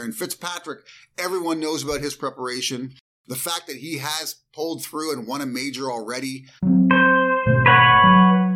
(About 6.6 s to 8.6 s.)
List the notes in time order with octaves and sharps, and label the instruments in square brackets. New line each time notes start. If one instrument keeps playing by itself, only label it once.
[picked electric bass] F#3 C4
[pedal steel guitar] C5
[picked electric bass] G#1 B2 A3
[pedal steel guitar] B4 C#5 F#5
[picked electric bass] F#3